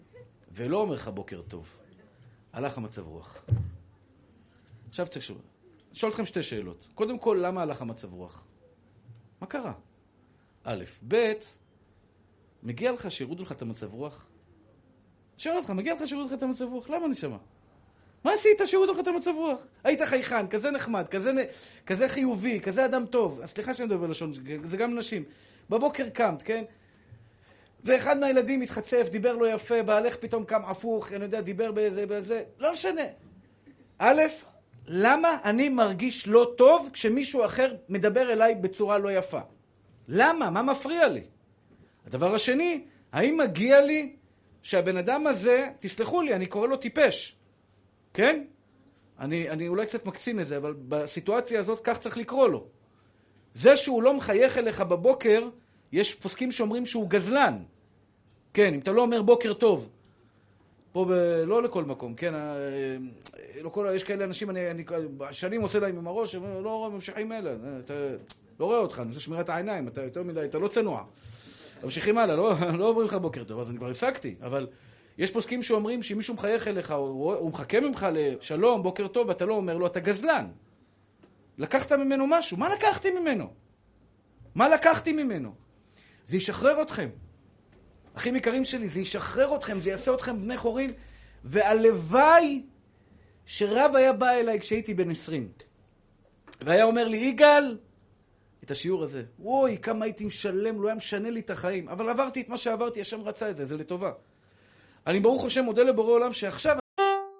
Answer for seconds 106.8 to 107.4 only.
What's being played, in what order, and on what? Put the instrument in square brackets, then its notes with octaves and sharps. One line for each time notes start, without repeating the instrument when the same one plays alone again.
[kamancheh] G4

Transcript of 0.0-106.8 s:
ולא אומר לך בוקר טוב. הלך המצב רוח. עכשיו תקשיבו, אני שואל אתכם שתי שאלות. קודם כל, למה הלך המצב רוח? מה קרה? א', ב', מגיע לך שיורידו לך את המצב רוח? שואל אותך, מגיע לך שיורידו לך את המצב רוח? למה נשמה? מה עשית שיורידו לך את המצב רוח? היית חייכן, כזה נחמד, כזה, כזה חיובי, כזה אדם טוב. סליחה שאני מדבר בלשון, זה גם נשים. בבוקר קמת, כן? ואחד מהילדים התחצף, דיבר לו יפה, בעלך פתאום קם הפוך, אני יודע, דיבר באיזה, באיזה, לא משנה. א', למה אני מרגיש לא טוב כשמישהו אחר מדבר אליי בצורה לא יפה? למה? מה מפריע לי? הדבר השני, האם מגיע לי שהבן אדם הזה, תסלחו לי, אני קורא לו טיפש, כן? אני, אני אולי קצת מקצין את זה, אבל בסיטואציה הזאת כך צריך לקרוא לו. זה שהוא לא מחייך אליך בבוקר, יש פוסקים שאומרים שהוא גזלן. כן, אם אתה לא אומר בוקר טוב, פה ב... לא לכל מקום, כן, אה, לא כל... יש כאלה אנשים, אני, אני שנים עושה להם עם הראש, הם לא ממשיכים אלה, אתה לא רואה אותך, אני עושה שמירת העיניים, אתה יותר מדי, אתה לא צנוע. ממשיכים הלאה, לא, לא אומרים לך בוקר טוב, אז אני כבר הפסקתי, אבל יש פוסקים שאומרים שאם מישהו מחייך אליך, הוא, הוא מחכה ממך לשלום, בוקר טוב, ואתה לא אומר לו, אתה גזלן. לקחת ממנו משהו, מה לקחתי ממנו? מה לקחתי ממנו? זה ישחרר אתכם. אחים יקרים שלי, זה ישחרר אתכם, זה יעשה אתכם בני חורין, והלוואי שרב היה בא אליי כשהייתי בן עשרים, והיה אומר לי, יגאל, את השיעור הזה, וואי, כמה הייתי משלם, לא היה משנה לי את החיים, אבל עברתי את מה שעברתי, השם רצה את זה, זה לטובה. אני ברוך השם מודה לבורא עולם שעכשיו